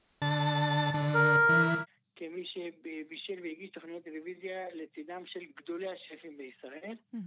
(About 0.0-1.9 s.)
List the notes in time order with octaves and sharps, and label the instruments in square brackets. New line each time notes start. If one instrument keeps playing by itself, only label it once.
[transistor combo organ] D3 A5
D3
[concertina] A#4
[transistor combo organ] E3